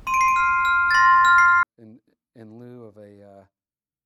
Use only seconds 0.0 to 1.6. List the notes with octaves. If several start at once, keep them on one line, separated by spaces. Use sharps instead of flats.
C6 D#7
D7
C7
D7
F6
F6
A6
C6 A#6
F6
C7